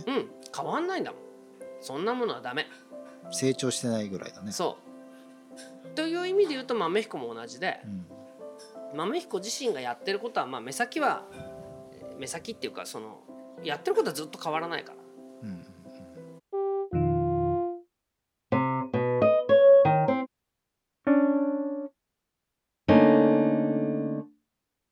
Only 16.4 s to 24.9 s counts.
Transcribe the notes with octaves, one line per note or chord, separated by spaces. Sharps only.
G4
F2 B2 D#3 F4
C3
B2
D#5
C#5
D#3
C4
C#4 D4
D3 A3 A#3 C#4 D#4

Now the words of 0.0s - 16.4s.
うん変わんないんだもん。そんなものはダメ。成長してないぐらいだね。そう。という意味で言うと豆彦も同じでうん。豆彦自身がやってることはまあ目先は目先っていうかそのやってることはずっと変わらないから。うん